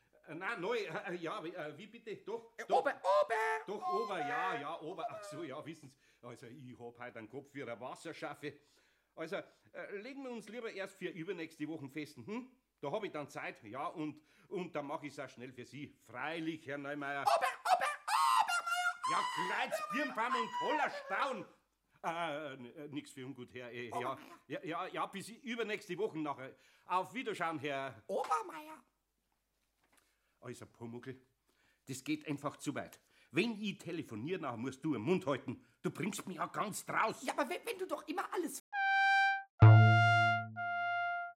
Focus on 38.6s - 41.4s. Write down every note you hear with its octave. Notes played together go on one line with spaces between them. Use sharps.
G5
A2 F5
F5